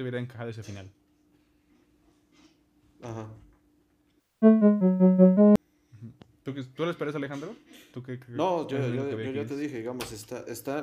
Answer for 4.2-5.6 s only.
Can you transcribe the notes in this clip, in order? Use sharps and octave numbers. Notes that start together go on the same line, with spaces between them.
A3
G#3
F#3
F#3
F#3
G#3